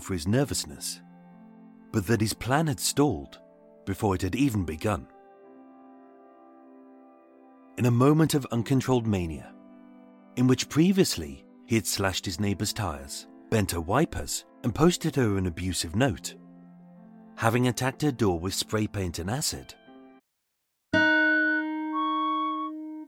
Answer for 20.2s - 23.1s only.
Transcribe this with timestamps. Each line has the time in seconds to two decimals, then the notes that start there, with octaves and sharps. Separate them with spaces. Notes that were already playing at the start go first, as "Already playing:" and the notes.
20.93 D#4 F#6
21.93 C#6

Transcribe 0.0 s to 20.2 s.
for his nervousness, but that his plan had stalled before it had even begun. In a moment of uncontrolled mania, in which previously he had slashed his neighbour's tyres, bent her wipers, and posted her an abusive note, having attacked her door with spray paint and acid,